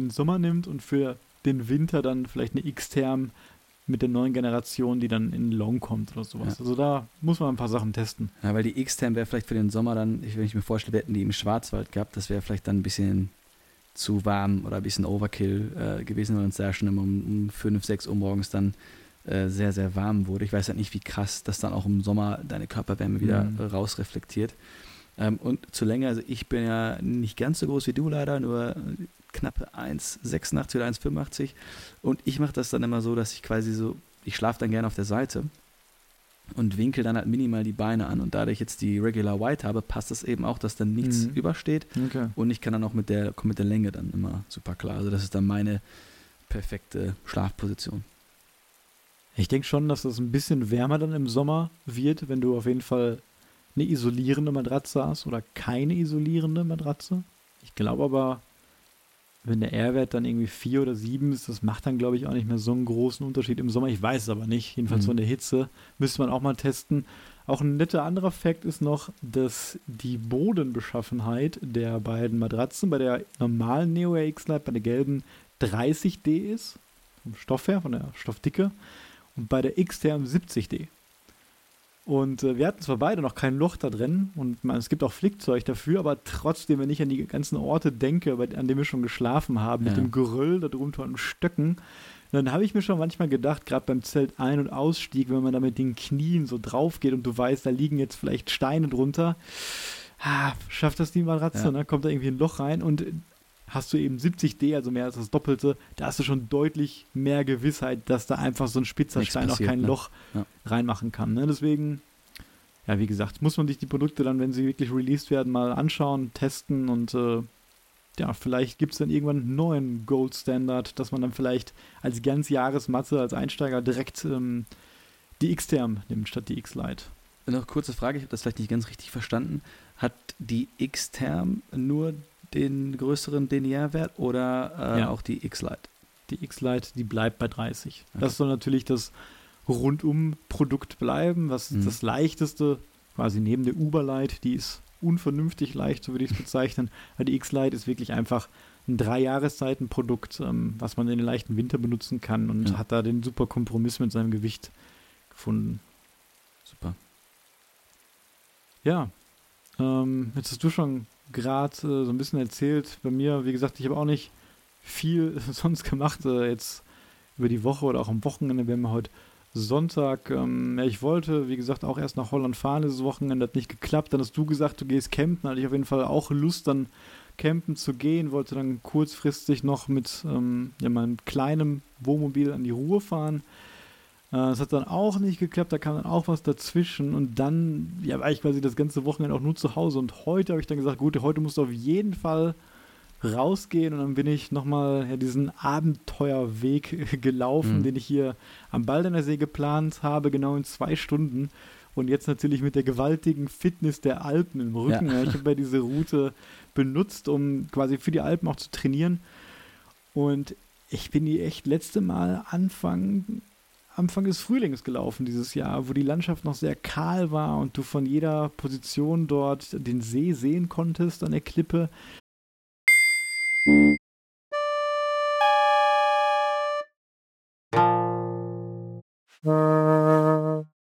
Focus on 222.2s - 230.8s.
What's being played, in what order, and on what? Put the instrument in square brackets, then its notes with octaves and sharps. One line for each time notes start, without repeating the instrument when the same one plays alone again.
[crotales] C7
[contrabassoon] D2
[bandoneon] D5
[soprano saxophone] G#5
[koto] A#2 F3
[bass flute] D#3